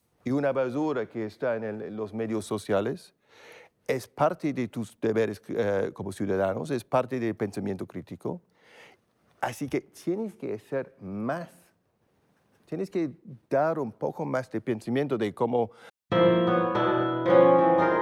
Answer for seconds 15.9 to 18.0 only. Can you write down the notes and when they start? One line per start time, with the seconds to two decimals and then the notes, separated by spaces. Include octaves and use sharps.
16.12 F3 A#3 E4 E5
16.47 B3 C#5
16.75 B2 D4 E4
17.26 F3 B3 C#4
17.58 E3 C4
17.78 D#4 F4 G#4 A#4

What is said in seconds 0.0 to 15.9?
y una basura que está en los medios sociales es parte de tus deberes eh, como ciudadanos, es parte del pensamiento crítico. Así que tienes que hacer más. Tienes que dar un poco más de pensamiento de cómo